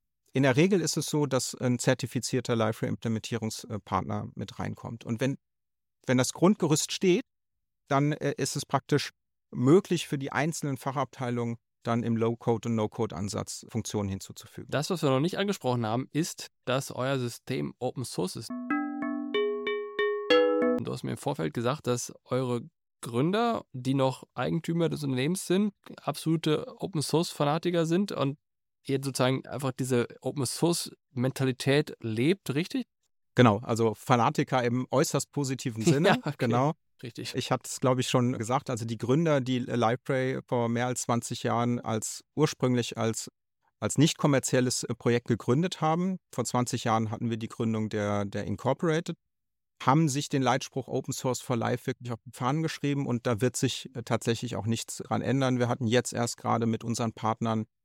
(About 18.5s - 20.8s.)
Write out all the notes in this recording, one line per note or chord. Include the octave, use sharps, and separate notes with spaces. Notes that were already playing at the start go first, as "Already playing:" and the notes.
Already playing: B3
D4
B3
G#4
G#4
G#4
D#4 B4
B3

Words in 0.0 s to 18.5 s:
In der Regel ist es so, dass ein zertifizierter Liferay-Implementierungspartner mit reinkommt. Und wenn, wenn das Grundgerüst steht, dann äh, ist es praktisch möglich für die einzelnen Fachabteilungen dann im Low-Code- und No-Code-Ansatz Funktionen hinzuzufügen. Das, was wir noch nicht angesprochen haben, ist, dass euer System Open Source ist.